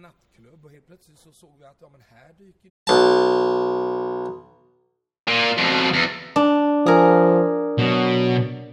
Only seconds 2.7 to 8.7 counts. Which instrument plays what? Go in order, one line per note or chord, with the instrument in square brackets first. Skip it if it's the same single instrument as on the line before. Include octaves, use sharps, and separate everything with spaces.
[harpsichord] B1 A5
[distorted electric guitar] A#2
F2 B2
E2
[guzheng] D4
[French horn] F3 [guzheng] G#4 A#4
[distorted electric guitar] B2 [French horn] F#3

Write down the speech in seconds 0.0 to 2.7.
nattklubb och helt plötsligt så såg vi att ja, men här dyker